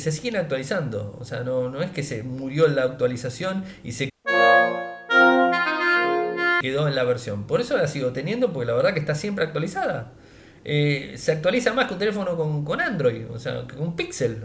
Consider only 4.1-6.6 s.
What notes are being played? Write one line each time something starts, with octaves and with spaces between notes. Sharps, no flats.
A#2 F3 A#3 C#5
F3 C4 F4 A#4
F4
D#4
F4
C#3 F3 A#3
F4